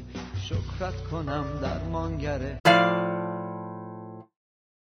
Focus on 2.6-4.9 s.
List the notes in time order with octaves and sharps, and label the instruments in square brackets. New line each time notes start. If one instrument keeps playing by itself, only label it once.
[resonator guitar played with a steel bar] A2 F3 D5 F5